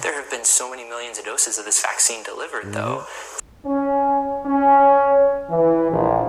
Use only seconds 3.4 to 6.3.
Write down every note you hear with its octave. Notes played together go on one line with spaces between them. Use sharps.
C#4
C#4
E3
A#1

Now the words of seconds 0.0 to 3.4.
There have been so many millions of doses of this vaccine delivered, though, mm-hmm.